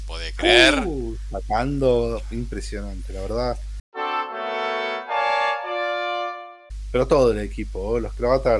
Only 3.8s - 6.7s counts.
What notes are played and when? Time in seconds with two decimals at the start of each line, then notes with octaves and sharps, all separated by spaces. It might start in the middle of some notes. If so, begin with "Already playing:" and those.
3.94 C4 D4 F#4 A4
4.32 A3 B3 F#4 A4 A#4 C#5
5.08 A#4 C#5 D5 F5 G#5 A5
5.64 F4 D5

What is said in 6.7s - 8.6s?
Pero todo el equipo, los croatas,